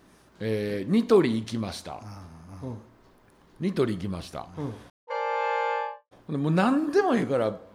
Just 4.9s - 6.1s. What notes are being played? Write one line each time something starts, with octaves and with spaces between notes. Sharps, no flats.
A#4 C5 D5 G#5 A5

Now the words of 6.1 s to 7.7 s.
でもう何でもいいから